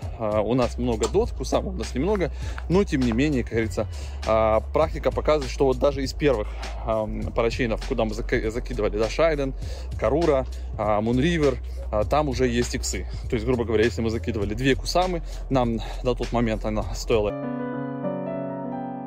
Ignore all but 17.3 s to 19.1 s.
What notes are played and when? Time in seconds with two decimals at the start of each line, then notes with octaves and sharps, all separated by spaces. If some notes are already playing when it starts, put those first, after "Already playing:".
Already playing: C#3 D5
17.43 B3
17.59 B4
17.73 C#3
18.03 F#3 D5
18.26 E5
18.34 C#3
18.49 A#5
18.64 B3
18.72 G5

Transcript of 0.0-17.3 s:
А, у нас много дот, кусам у нас немного, но тем не менее, как говорится, а, практика показывает, что вот даже из первых а, парачейнов, куда мы закидывали, да, Шайден, Карура, Мунривер, там уже есть иксы. То есть, грубо говоря, если мы закидывали две кусамы, нам на тот момент она стоила,